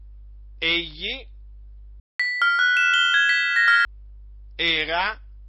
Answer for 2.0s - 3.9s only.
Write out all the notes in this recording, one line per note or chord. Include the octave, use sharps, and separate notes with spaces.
B6
F6
F#6
E7
G7
G#6
B6
A#6
F6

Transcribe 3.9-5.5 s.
era